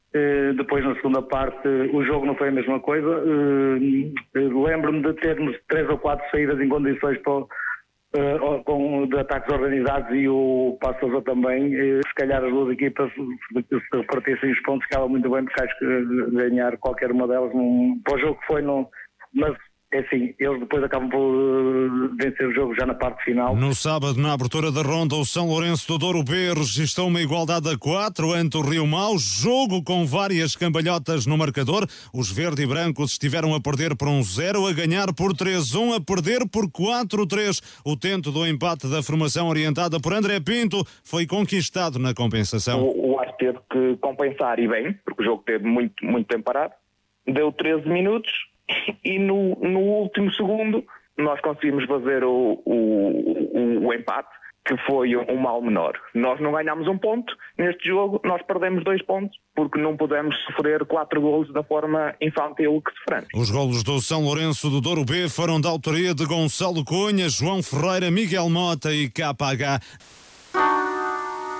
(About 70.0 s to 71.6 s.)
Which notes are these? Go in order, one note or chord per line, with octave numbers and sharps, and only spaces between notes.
D4 D#4 F#4